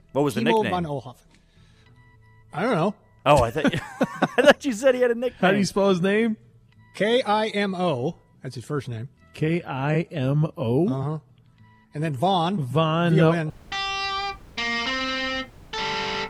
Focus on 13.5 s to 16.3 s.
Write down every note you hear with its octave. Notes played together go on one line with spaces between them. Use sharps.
G4
A#3
C4
G3 A4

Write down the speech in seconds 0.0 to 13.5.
What was the Kimo nickname? von Oelhoffen. I don't know. Oh, I thought I thought you said he had a nickname. How do you spell his name? K I M O. That's his first name. K I M O. Uh huh. And then Von. Von V-O-N.